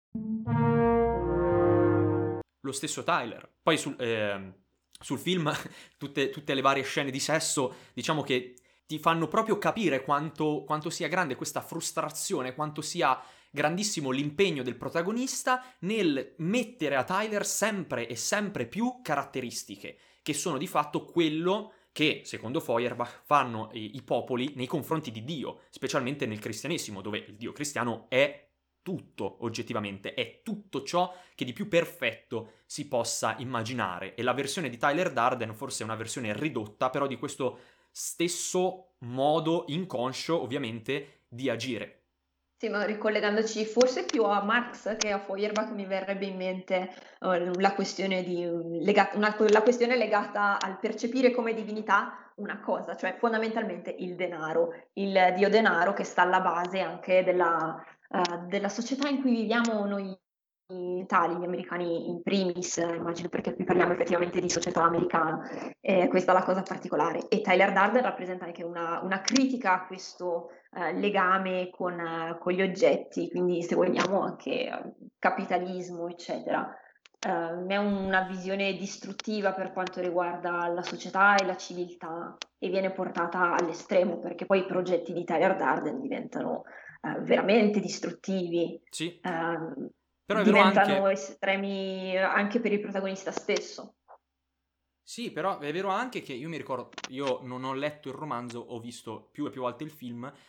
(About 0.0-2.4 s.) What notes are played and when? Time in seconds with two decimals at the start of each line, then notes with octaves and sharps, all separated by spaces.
0.15 A3
0.47 A#2 D3 A#3
0.83 B1
1.14 D#3 F3
1.51 G#2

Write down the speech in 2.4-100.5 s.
lo stesso Tyler. Poi sul, eh, sul film tutte, tutte, le varie scene di sesso, diciamo che ti fanno proprio capire quanto, quanto sia grande questa frustrazione, quanto sia grandissimo l'impegno del protagonista nel mettere a Tyler sempre e sempre più caratteristiche, che sono di fatto quello che, secondo Feuerbach, fanno i, i popoli nei confronti di Dio, specialmente nel cristianesimo, dove il Dio cristiano è tutto oggettivamente, è tutto ciò che di più perfetto si possa immaginare e la versione di Tyler Darden forse è una versione ridotta però di questo stesso modo inconscio ovviamente di agire. Sì, ma ricollegandoci forse più a Marx che a Feuerbach mi verrebbe in mente uh, la, questione di, legata, una, la questione legata al percepire come divinità una cosa, cioè fondamentalmente il denaro, il dio denaro che sta alla base anche della, uh, della società in cui viviamo noi Italia, gli americani in primis, immagino perché qui parliamo effettivamente di società americana, eh, questa è la cosa particolare. E Tyler Darden rappresenta anche una, una critica a questo eh, legame con, eh, con, gli oggetti, quindi se vogliamo anche eh, capitalismo, eccetera. Uh, è una visione distruttiva per quanto riguarda la società e la civiltà e viene portata all'estremo perché poi i progetti di Tyler Darden diventano uh, veramente distruttivi. Sì. Uh, però è diventano anche... estremi anche per il protagonista stesso. Sì, però è vero anche che io mi ricordo, io non ho letto il romanzo, ho visto più e più volte il film,